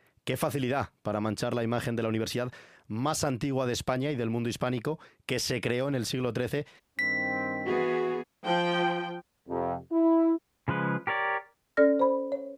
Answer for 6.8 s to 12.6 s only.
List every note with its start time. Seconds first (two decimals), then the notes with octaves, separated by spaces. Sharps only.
6.99 G2 D#3 C4 B6
7.66 E3 B3 F#4 G#4
8.44 F3 G5
9.49 F2 C3
9.92 E4
10.68 C#3 F3 G#3 B4
11.07 G4 A#4 C#5 D5
11.77 C#4 A4 D5 F6 A#6
12.00 C5 B5
12.32 C#5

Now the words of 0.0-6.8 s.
Qué facilidad para manchar la imagen de la universidad más antigua de España y del mundo hispánico, que se creó en el siglo XIII